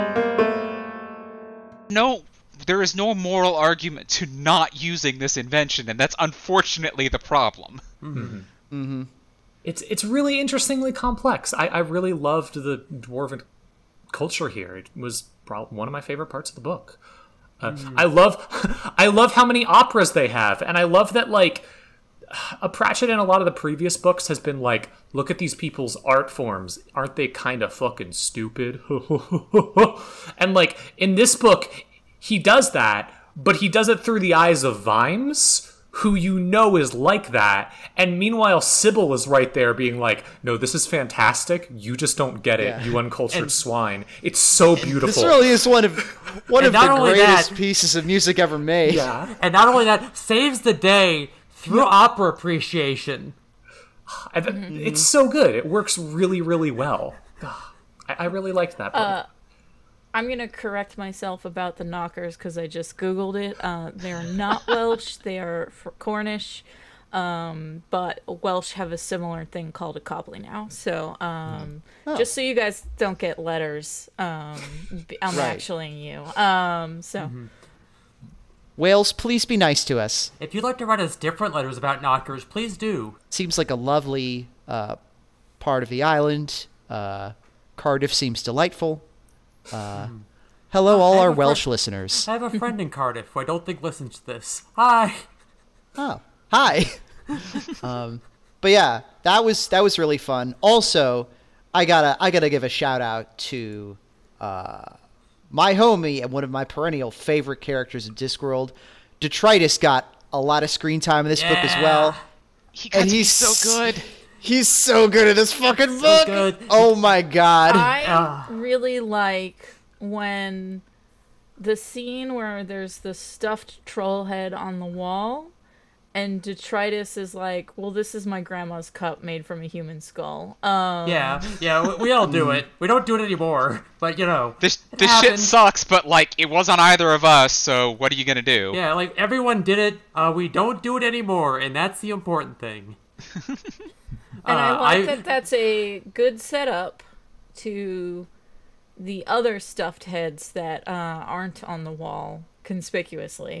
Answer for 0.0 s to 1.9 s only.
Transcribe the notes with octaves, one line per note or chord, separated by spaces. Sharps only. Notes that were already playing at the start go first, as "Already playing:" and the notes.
Already playing: G3 G#3
A#3
A3